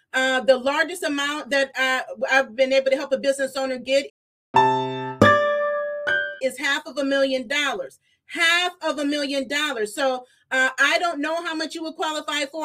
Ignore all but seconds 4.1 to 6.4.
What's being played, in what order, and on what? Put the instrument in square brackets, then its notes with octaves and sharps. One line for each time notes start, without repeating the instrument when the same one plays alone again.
[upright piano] C3 A5
[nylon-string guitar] D5 [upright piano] D6 G#6 A6
[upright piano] F#6 G6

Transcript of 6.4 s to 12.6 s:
is half of a million dollars. Half of a million dollars. So uh, I don't know how much you would qualify for.